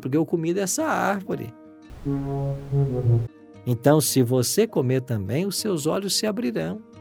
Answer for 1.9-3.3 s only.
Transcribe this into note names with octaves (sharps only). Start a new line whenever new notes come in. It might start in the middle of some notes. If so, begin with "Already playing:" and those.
C#3
C#3
B2
A#2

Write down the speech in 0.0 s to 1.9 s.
Porque eu comi dessa árvore.